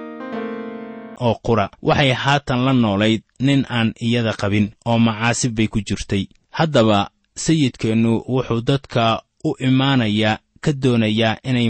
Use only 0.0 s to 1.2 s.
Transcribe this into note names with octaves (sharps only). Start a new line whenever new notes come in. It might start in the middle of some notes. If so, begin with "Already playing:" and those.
Already playing: A#3 D#4
C4
A3
A#3